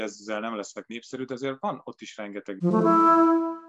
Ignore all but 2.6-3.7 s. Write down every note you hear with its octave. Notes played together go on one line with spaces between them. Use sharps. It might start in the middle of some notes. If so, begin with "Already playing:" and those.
F3
A3
E4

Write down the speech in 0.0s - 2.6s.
ezzel nem leszek népszerű, de azért van ott is rengeteg